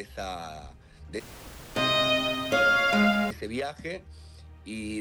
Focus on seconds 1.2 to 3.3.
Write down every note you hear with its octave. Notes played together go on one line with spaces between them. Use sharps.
C3 D#5
C#5 F5
G#3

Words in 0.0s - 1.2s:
esa, de